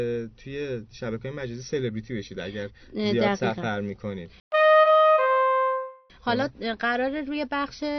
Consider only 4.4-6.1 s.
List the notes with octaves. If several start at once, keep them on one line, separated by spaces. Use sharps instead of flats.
D#5
D#5
C5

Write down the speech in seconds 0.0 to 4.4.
توی شبکه مجازی سلبریتی بشید اگر زیاد دقیقاً. سفر می‌کنید.